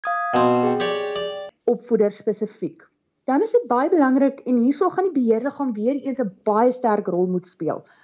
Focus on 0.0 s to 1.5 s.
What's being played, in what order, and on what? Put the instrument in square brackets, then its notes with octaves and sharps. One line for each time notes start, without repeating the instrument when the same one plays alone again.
[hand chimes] F5 D#6 G#6
[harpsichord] B2 C4 [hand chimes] F#5
[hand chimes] G#4 G5
[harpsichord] G4 C#5 D5
D5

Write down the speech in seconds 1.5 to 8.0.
opvoeder spesifiek, dan is dit baie belangrik en hierso gaan die beheerliggaam weer eens 'n baie sterk rol moet speel